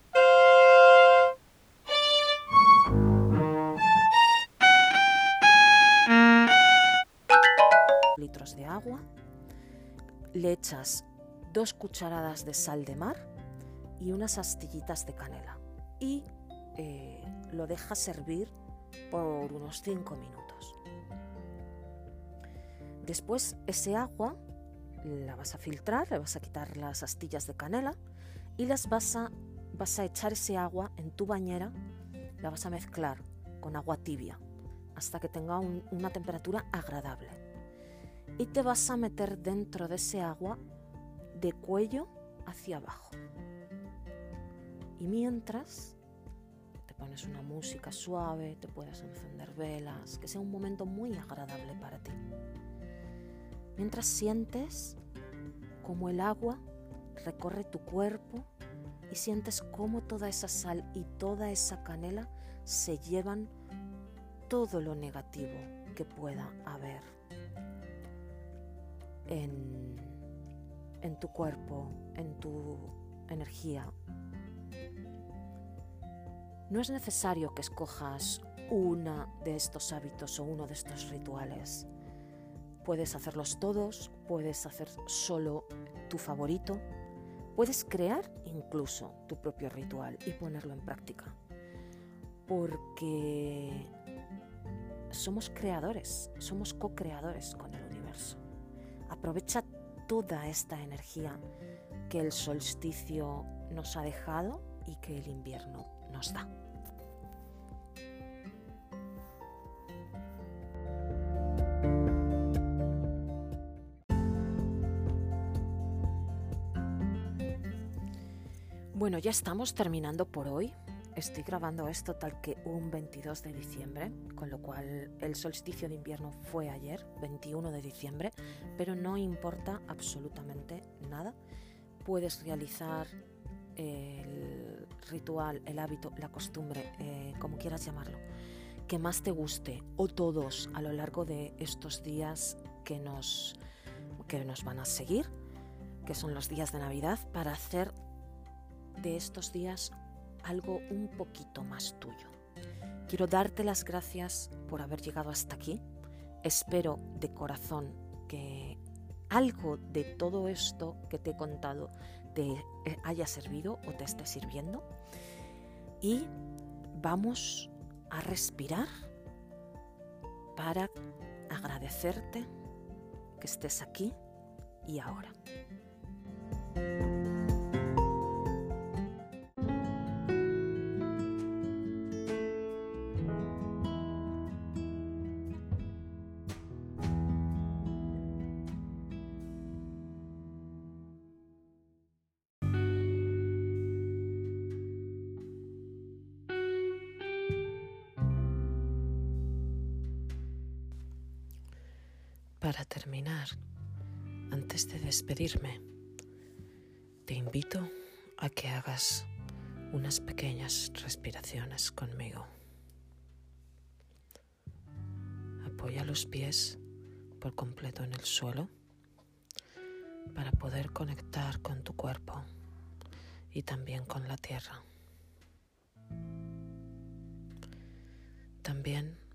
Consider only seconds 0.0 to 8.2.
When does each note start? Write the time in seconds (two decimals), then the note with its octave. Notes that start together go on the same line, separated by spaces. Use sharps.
0.16 C5 F5
1.89 D5
2.50 C#6
2.90 G#1
3.32 D#3
3.77 A5
4.13 A#5
4.61 F#5
4.92 G5
5.42 G#5
6.08 A#3
6.48 F#5
7.30 B4 G#5 A5 E6 F#6 G6
7.43 G6 A6 B6 F#7
7.58 D5 D#5 G#5 B5 C6
7.71 E5 G#5 F#6
7.89 C#5
8.03 A#5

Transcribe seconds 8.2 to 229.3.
litros de agua, le echas dos cucharadas de sal de mar y unas astillitas de canela y eh, lo dejas servir por unos 5 minutos. Después ese agua la vas a filtrar, le vas a quitar las astillas de canela y las vas a, vas a echar ese agua en tu bañera, la vas a mezclar con agua tibia hasta que tenga una temperatura agradable. Y te vas a meter dentro de ese agua de cuello hacia abajo. Y mientras te pones una música suave, te puedes encender velas, que sea un momento muy agradable para ti. Mientras sientes como el agua recorre tu cuerpo y sientes cómo toda esa sal y toda esa canela se llevan todo lo negativo que pueda haber en, en tu cuerpo, en tu energía. No es necesario que escojas una de estos hábitos o uno de estos rituales. Puedes hacerlos todos, puedes hacer solo tu favorito, puedes crear incluso tu propio ritual y ponerlo en práctica. Porque somos creadores, somos co-creadores con el universo. Aprovecha toda esta energía que el solsticio nos ha dejado y que el invierno nos da. Bueno, ya estamos terminando por hoy. Estoy grabando esto tal que un 22 de diciembre, con lo cual el solsticio de invierno fue ayer, 21 de diciembre, pero no importa absolutamente nada. Puedes realizar el ritual, el hábito, la costumbre, eh, como quieras llamarlo, que más te guste o todos a lo largo de estos días que nos, que nos van a seguir, que son los días de Navidad, para hacer de estos días algo un poquito más tuyo. Quiero darte las gracias por haber llegado hasta aquí. Espero de corazón que algo de todo esto que te he contado te eh, haya servido o te esté sirviendo. Y vamos a respirar para agradecerte que estés aquí y ahora. Para terminar, antes de despedirme, te invito a que hagas unas pequeñas respiraciones conmigo. Apoya los pies por completo en el suelo para poder conectar con tu cuerpo y también con la tierra. También